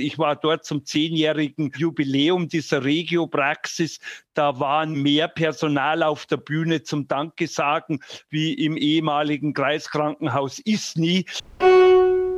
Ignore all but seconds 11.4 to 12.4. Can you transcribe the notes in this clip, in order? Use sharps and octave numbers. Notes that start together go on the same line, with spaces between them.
F#4